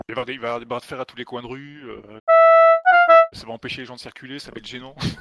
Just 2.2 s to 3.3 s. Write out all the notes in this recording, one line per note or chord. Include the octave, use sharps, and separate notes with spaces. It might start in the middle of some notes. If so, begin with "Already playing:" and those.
E5
F#5
F5
E5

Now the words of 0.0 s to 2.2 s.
il va y avoir des- barres de fer à tous les coins de rue, euh,